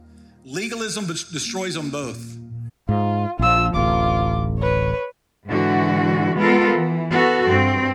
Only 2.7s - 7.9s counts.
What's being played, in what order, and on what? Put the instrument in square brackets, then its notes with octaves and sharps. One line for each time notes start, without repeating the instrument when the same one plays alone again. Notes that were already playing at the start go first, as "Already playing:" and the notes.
[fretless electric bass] G#2 [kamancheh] F4
[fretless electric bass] A#1 F3 [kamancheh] F4 E6
[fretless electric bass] D1 A1 [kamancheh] F4 D6
[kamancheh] B4 C#5
[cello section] G#2 D3 E3 F#4
G#3 B3 F4 A4 A#4
E3
B3 F#4 A4
G2 C4